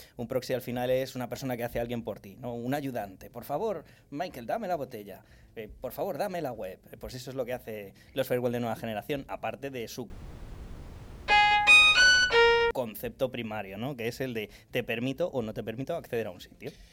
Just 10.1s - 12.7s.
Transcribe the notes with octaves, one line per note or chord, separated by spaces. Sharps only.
G#4
D#6
F#6
A#4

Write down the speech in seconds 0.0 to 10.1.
Un proxy al final es una persona que hace alguien por ti, ¿no? Un ayudante. Por favor, Michael, dame la botella. Eh, por favor, dame la web. Eh, Pues eso es lo que hace los firewall de nueva generación, aparte de su